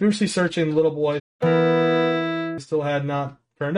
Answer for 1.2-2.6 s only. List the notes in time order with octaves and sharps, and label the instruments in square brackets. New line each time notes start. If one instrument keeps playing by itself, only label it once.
[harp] E3 A#4 [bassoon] B3 [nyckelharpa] E4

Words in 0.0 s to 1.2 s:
fiercely searching, the little boy